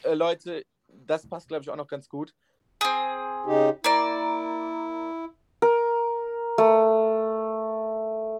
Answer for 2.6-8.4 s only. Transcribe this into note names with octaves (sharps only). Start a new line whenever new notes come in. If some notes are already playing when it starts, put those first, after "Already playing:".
C4 G#4
C#3 D#4 G4
A#3 E4 D5
A#4
A3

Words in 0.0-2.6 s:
äh, Leute, das passt glaube ich auch noch ganz gut.